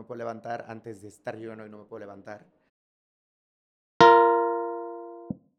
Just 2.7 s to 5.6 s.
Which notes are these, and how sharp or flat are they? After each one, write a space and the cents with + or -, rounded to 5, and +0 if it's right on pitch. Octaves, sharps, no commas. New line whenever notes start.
F4 -30 A#4 +0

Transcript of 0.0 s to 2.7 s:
puedo levantar antes de estar yo en Hoy no me puedo levantar.